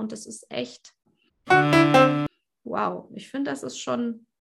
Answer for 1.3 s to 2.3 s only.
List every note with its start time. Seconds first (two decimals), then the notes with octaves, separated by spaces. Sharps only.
1.50 D3 F#4
1.73 E4
1.94 C4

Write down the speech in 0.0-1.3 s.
Und das ist echt,